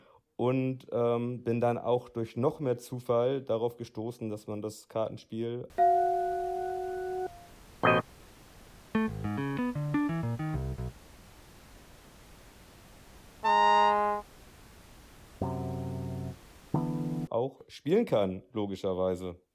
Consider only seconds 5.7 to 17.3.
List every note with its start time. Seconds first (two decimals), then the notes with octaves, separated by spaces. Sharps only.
5.78 F#4 F5
7.83 A1 B2 C5 D#5 C6 G6
8.95 A3
9.08 G#1
9.24 G#2
9.38 C#3
9.59 B3
9.75 D3
9.94 D4
10.09 E3
10.23 A#2
10.39 D#3
10.54 C2
10.78 B1
13.45 G#3 A#5
15.41 F#2 C3
16.74 D3 E3 B3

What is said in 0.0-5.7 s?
und ähm, bin dann auch durch noch mehr Zufall darauf gestoßen, dass man das Kartenspiel